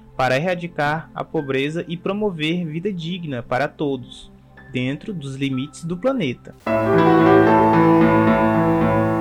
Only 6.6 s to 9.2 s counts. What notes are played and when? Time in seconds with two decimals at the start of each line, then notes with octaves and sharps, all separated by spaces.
6.66 A2 E5
6.86 G4
6.93 E3
6.98 E4
7.06 F#4
7.19 A2
7.26 G4
7.47 A2 A4
7.73 E3
8.01 A2
8.27 A2
8.54 E3
8.81 A2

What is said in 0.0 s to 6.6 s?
para erradicar a pobreza e promover vida digna para todos, dentro dos limites do planeta.